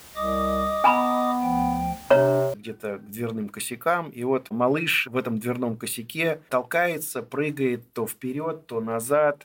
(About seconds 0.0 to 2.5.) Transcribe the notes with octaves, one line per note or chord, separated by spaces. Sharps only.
C2 D#5 D6 D#6
B3 G#5 A#5 B5
D2 F3 G5
C3 D4 C#5 A#5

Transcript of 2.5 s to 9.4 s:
где-то к дверным косякам. И вот малыш в этом дверном косяке толкается, прыгает то вперед, то назад.